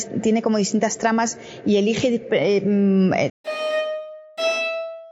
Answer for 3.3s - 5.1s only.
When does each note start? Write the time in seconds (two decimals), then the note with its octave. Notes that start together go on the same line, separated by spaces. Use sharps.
3.47 D#5
4.38 E5